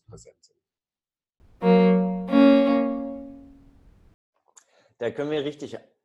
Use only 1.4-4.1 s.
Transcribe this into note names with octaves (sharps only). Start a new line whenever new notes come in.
F#3 A#3
A#3 C#4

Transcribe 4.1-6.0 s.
Da können wir richtig